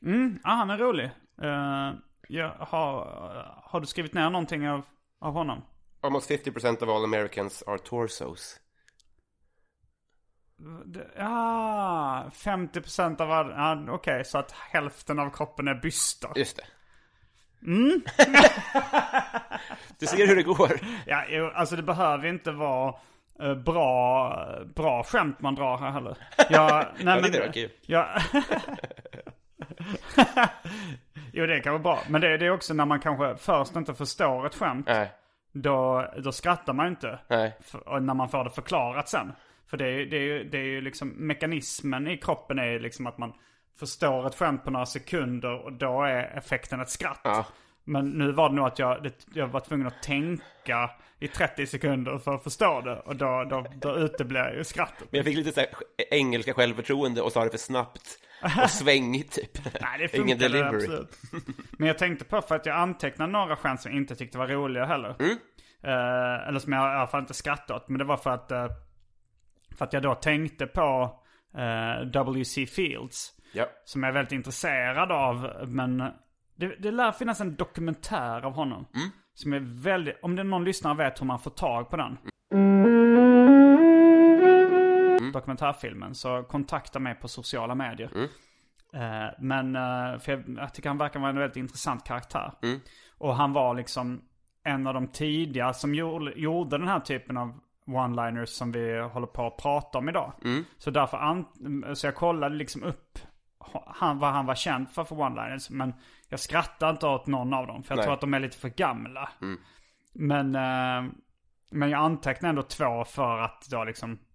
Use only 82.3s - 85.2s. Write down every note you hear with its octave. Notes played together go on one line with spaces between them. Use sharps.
G3
A#3
B3
C#4
E4
F#4
F#4